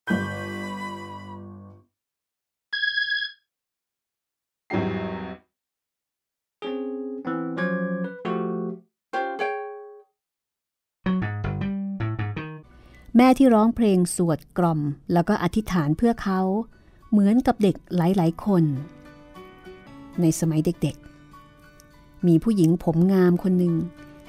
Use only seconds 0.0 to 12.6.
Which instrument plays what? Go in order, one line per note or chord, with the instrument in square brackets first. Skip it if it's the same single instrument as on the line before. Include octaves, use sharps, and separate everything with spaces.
[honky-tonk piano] G1 G6 [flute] B5
[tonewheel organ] G#6
[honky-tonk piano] G#1 E2 F#3 G3 G4 C7
[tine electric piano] C4 C#4 G#4
E3 B3 C4
F3 F#3 C#4 C5 D6 G#6
B4
F3 A3 F#4 G4
[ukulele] C#4 F4 G4 C5
G#4 C#5 G5
[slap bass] F#3
G#2
G1
G3
A2
G#2
D#3